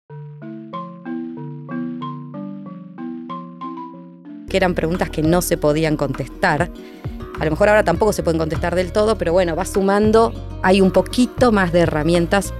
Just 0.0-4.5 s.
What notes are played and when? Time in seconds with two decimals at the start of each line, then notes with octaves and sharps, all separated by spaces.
0.10 D3
0.42 A3 E4
0.73 F3 C6
1.06 B3 E4
1.37 D3
1.69 F3 B3 E4
2.01 D3 C6
2.34 G3 D4
2.66 F3
2.98 B3 E4
3.29 F3 C6
3.61 C4 E4 C6
3.77 B5
3.94 F3
4.25 A3 D4